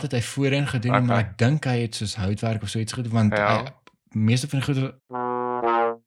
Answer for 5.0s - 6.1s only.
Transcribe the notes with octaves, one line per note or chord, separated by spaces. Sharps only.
B2
A#2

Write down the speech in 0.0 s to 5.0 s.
het hy voorheen gedoen okay. maar ek dink hy het soos houtwerk of so iets gedoen want Ja. hy meeste van die goede